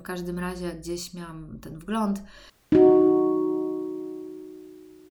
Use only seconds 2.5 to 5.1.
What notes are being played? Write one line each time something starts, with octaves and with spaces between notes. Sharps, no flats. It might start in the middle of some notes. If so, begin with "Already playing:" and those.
D#4 F#4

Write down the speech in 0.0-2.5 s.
W każdym razie gdzieś miałam ten wgląd,